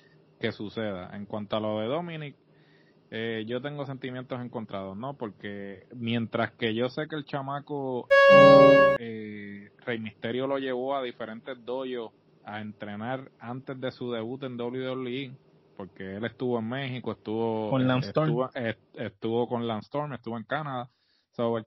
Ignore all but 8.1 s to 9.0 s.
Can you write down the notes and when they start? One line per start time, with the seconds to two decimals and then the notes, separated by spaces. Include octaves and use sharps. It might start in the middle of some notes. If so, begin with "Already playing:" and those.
Already playing: C#5
8.29 D#2 C#3 G3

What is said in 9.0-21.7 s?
eh, Rey Misterio lo llevó a diferentes doyos a entrenar antes de su debut en WWE, porque él estuvo en México, estuvo con Lance estuvo, estuvo, con Lance Storm, estuvo en Canadá. So, el